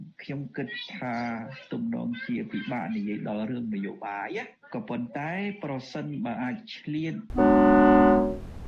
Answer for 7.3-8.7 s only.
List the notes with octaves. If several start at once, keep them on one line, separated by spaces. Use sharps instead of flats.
F#2 G#3 B3 D4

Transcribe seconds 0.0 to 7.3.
ខ្ញុំគិតថាទំនងជាពិបាកនិយាយដល់រឿងនយោបាយក៏ប៉ុន្តែប្រសិនបើអាចឆ្លៀត